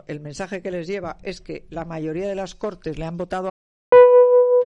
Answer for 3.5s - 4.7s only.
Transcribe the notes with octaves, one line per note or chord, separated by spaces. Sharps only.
B4